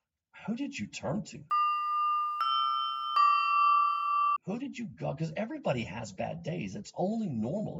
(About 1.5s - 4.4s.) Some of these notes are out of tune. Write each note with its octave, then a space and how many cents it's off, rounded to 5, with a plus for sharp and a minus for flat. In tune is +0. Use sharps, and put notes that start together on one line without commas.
D6 +40
E6 +25
D6 -15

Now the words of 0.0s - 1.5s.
Who did you turn to?